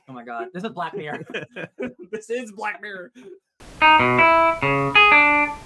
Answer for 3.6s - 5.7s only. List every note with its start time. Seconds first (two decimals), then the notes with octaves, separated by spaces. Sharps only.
3.82 D#4
3.99 B2
4.19 E4
4.63 C#3
4.95 G#4
5.12 D4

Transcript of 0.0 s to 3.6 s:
Oh my god, this is Black Mirror. this is Black Mirror.